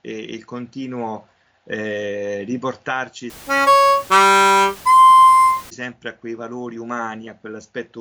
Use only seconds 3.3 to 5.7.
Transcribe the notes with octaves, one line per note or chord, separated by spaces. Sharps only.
C#4
C#5
G3
C6